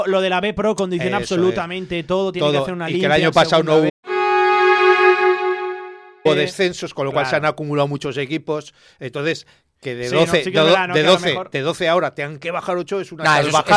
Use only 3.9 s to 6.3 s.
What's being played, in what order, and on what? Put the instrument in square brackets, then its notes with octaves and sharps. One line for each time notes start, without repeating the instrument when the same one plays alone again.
[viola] F#4 G#4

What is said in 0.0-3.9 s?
Pro, lo de la B Pro condiciona Eso es. absolutamente todo, tiene que todo, hacer una y que limpia el año pasado no segunda